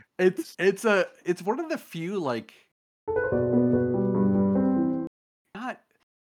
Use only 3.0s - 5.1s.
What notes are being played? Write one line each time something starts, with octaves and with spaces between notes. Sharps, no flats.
A4
B4
C5
B2 D5
B3
B2 B4
G3
G2
G3
C4 C5
E3